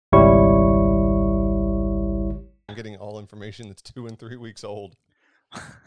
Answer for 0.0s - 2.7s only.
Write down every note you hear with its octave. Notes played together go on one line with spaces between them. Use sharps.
G#1 C#2 G3 E4 C#5 C#6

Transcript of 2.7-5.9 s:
I'm getting all information that's two and three weeks old.